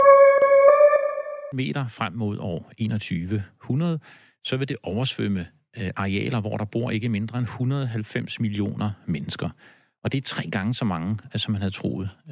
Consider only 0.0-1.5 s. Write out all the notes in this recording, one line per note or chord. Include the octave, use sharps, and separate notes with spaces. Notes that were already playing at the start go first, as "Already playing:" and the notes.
Already playing: C#5
C#5
D5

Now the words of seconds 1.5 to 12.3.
meter frem mod år 2100, så vil det oversvømme øh, arealer, hvor der bor ikke mindre end 190 millioner mennesker. Og det er tre gange så mange, øh, som man havde troet